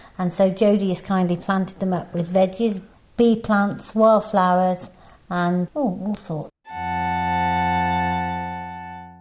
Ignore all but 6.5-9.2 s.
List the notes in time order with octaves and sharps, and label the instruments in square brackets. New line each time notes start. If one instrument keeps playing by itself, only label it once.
[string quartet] F2 F#5 A5